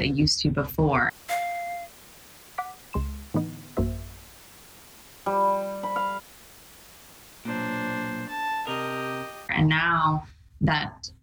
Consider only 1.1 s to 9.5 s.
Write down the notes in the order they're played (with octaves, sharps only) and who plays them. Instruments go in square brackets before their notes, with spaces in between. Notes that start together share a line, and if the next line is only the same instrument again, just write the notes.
[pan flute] F5
[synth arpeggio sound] F#5 D6 B6
C#2 G#3 C6 E7
A2 D3 E3 B3 D#4
A1 F#2 A#3 F#4 C5 E5
[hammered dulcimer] G3
B5
F5
[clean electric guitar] B1 A#2 [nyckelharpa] D4 C5
[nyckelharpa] A5
[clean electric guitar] C3 A#4 [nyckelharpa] G4 D#5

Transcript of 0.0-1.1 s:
they used to before.